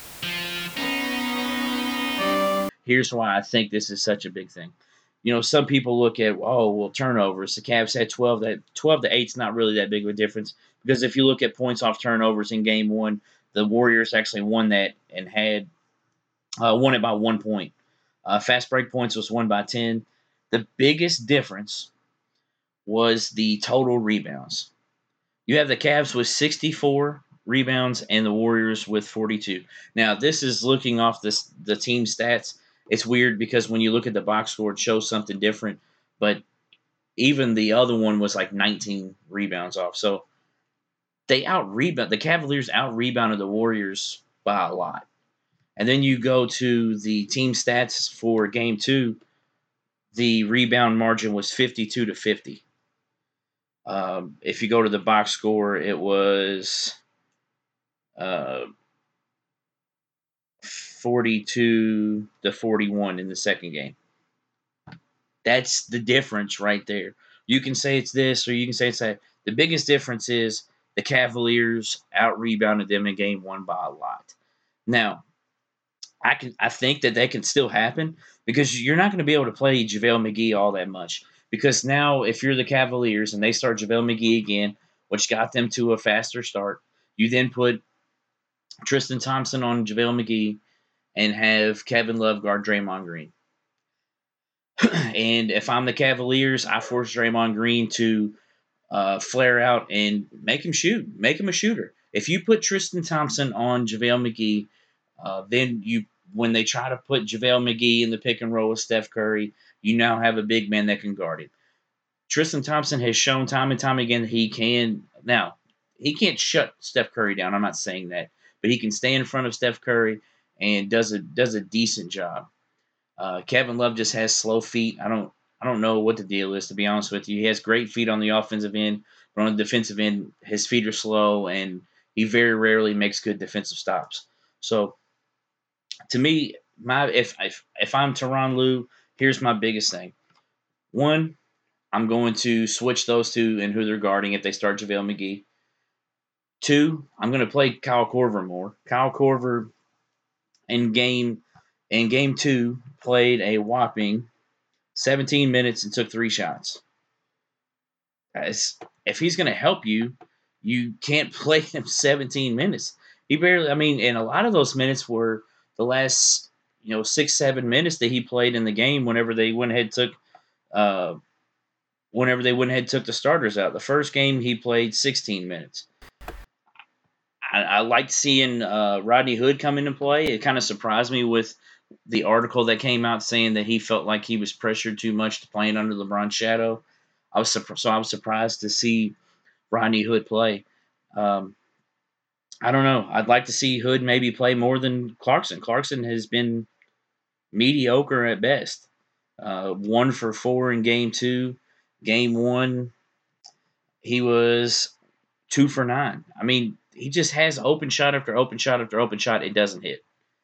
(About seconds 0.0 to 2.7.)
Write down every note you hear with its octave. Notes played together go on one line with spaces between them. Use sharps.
F3
B3 C#4 D#4
G3 C4 D4 D5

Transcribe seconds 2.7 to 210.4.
Here's why I think this is such a big thing. You know, some people look at oh well turnovers. The Cavs had twelve. That twelve to eight's not really that big of a difference because if you look at points off turnovers in game one, the Warriors actually won that and had uh, won it by one point. Uh, fast break points was won by ten. The biggest difference was the total rebounds. You have the Cavs with 64 rebounds and the Warriors with 42. Now, this is looking off this the team stats. It's weird because when you look at the box score, it shows something different, but even the other one was like 19 rebounds off. So they out rebound the Cavaliers out rebounded the Warriors by a lot. And then you go to the team stats for game two, the rebound margin was 52 to 50. Um, if you go to the box score, it was uh, 42 to 41 in the second game. That's the difference right there. You can say it's this or you can say it's that. The biggest difference is the Cavaliers out rebounded them in game one by a lot. Now, I can I think that that can still happen because you're not going to be able to play JaVale McGee all that much. Because now, if you're the Cavaliers and they start JaVale McGee again, which got them to a faster start, you then put Tristan Thompson on JaVale McGee and have Kevin Love guard Draymond Green. and if I'm the Cavaliers, I force Draymond Green to uh, flare out and make him shoot, make him a shooter. If you put Tristan Thompson on JaVale McGee, uh, then you when they try to put JaVale McGee in the pick and roll with Steph Curry, you now have a big man that can guard him. Tristan Thompson has shown time and time again that he can. Now, he can't shut Steph Curry down. I'm not saying that, but he can stay in front of Steph Curry and does a does a decent job. Uh, Kevin Love just has slow feet. I don't I don't know what the deal is to be honest with you. He has great feet on the offensive end, but on the defensive end, his feet are slow and he very rarely makes good defensive stops. So, to me, my if if if I'm Tyronn Lue, here's my biggest thing. One, I'm going to switch those two and who they're guarding if they start JaVale McGee. Two, I'm going to play Kyle Korver more. Kyle Korver in game in game two played a whopping 17 minutes and took three shots. As, if he's going to help you, you can't play him 17 minutes. He barely, I mean, and a lot of those minutes were the last you know six seven minutes that he played in the game whenever they went ahead took uh, whenever they went ahead took the starters out. The first game he played 16 minutes. I, I liked seeing uh, Rodney Hood come into play. It kind of surprised me with the article that came out saying that he felt like he was pressured too much to playing under LeBron's shadow. I was so I was surprised to see Rodney Hood play. Um, I don't know. I'd like to see Hood maybe play more than Clarkson. Clarkson has been mediocre at best. Uh, one for four in game two. Game one, he was two for nine. I mean, he just has open shot after open shot after open shot. It doesn't hit.